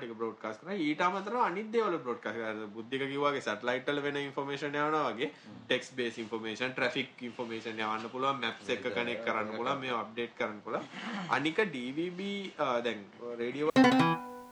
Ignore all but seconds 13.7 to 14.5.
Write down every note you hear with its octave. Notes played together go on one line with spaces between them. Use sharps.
C4
B3
C4
E3